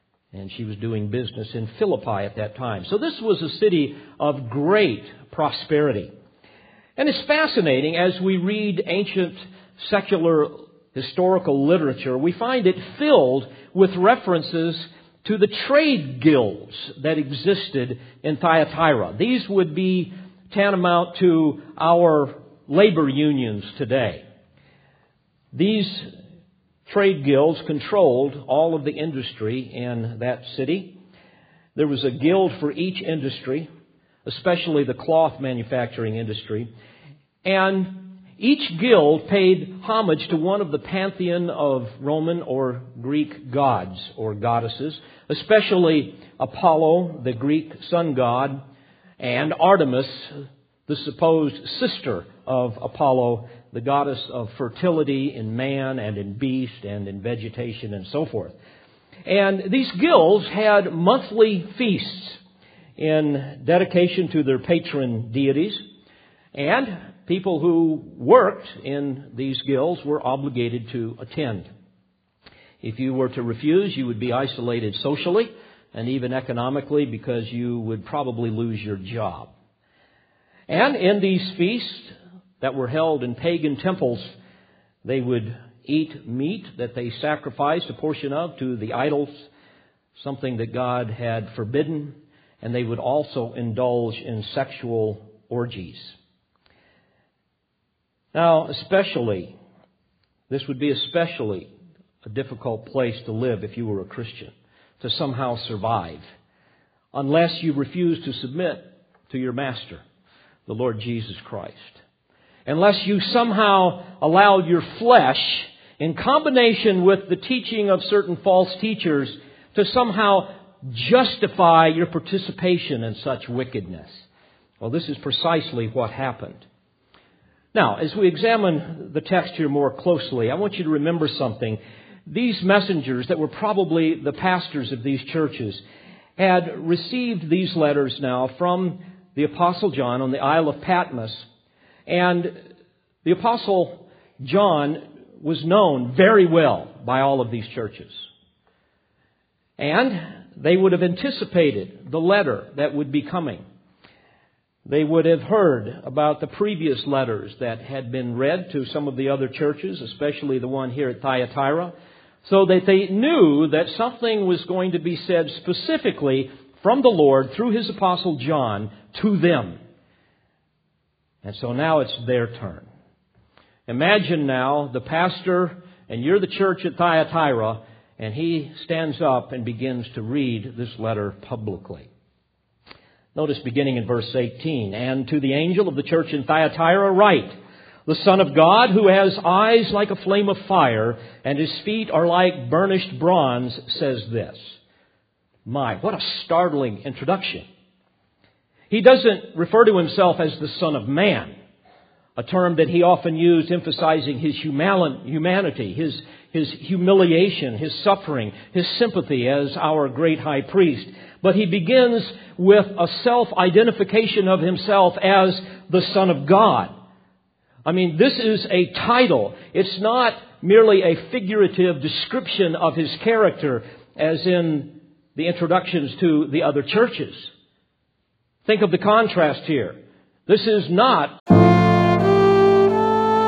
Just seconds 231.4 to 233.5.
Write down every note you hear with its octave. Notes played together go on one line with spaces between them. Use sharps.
A1 A2 F3 F4
G4
A4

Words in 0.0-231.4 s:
And she was doing business in Philippi at that time. So this was a city of great prosperity. And it's fascinating as we read ancient secular historical literature, we find it filled with references to the trade guilds that existed in Thyatira. These would be tantamount to our labor unions today. These trade guilds controlled all of the industry in that city. There was a guild for each industry, especially the cloth manufacturing industry. And each guild paid homage to one of the pantheon of Roman or Greek gods or goddesses, especially Apollo, the Greek sun god, and Artemis, the supposed sister of Apollo the goddess of fertility in man and in beast and in vegetation and so forth. And these guilds had monthly feasts in dedication to their patron deities, and people who worked in these guilds were obligated to attend. If you were to refuse, you would be isolated socially and even economically because you would probably lose your job. And in these feasts that were held in pagan temples, they would eat meat that they sacrificed a portion of to the idols, something that God had forbidden, and they would also indulge in sexual orgies. Now, especially, this would be especially a difficult place to live if you were a Christian, to somehow survive, unless you refuse to submit to your master, the Lord Jesus Christ. Unless you somehow allow your flesh, in combination with the teaching of certain false teachers, to somehow justify your participation in such wickedness. Well, this is precisely what happened. Now, as we examine the text here more closely, I want you to remember something. These messengers that were probably the pastors of these churches had received these letters now from the Apostle John on the Isle of Patmos. And the Apostle John was known very well by all of these churches. And they would have anticipated the letter that would be coming. They would have heard about the previous letters that had been read to some of the other churches, especially the one here at Thyatira, so that they knew that something was going to be said specifically from the Lord through his apostle John to them. And so now it's their turn. Imagine now the pastor, and you're the church at Thyatira, and he stands up and begins to read this letter publicly. Notice beginning in verse 18, and to the angel of the church in Thyatira write, the Son of God, who has eyes like a flame of fire, and his feet are like burnished bronze, says this. My, what a startling introduction. He doesn't refer to himself as the Son of Man, a term that he often used emphasizing his humanity, his, his humiliation, his suffering, his sympathy as our great high priest. But he begins with a self identification of himself as the Son of God. I mean, this is a title. It's not merely a figurative description of his character, as in the introductions to the other churches. Think of the contrast here. This is not